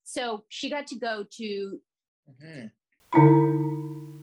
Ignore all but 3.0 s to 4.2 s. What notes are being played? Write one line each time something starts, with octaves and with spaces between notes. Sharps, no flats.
D3 D#4 E4 B5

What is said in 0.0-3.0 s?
So she got to go to mm-hmm